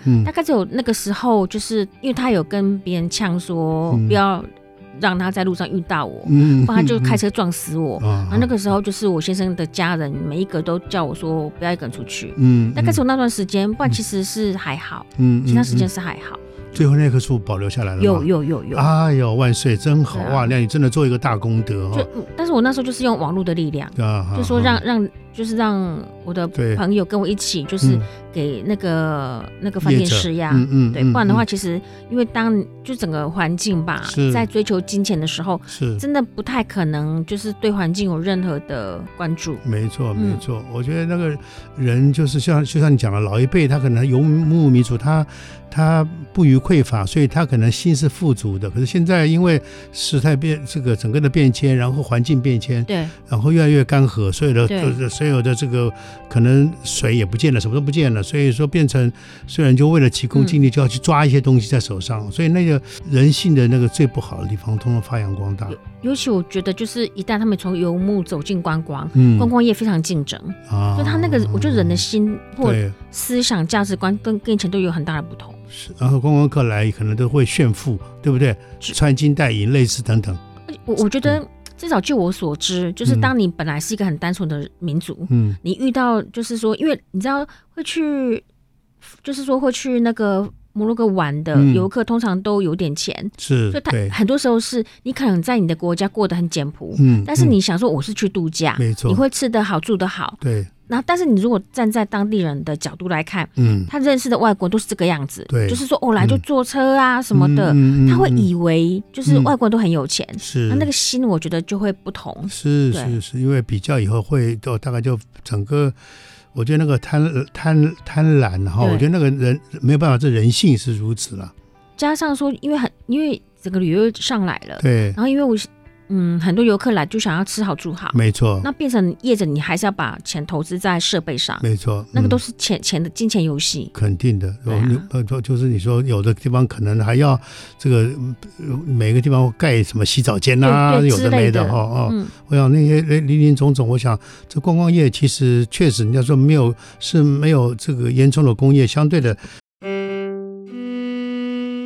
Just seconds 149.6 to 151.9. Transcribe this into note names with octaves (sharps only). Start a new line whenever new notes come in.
G3
B3